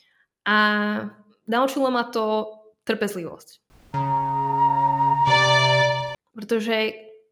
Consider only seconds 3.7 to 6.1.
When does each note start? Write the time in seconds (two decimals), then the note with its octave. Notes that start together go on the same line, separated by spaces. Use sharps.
3.94 C#3 A#5
5.27 C3 D5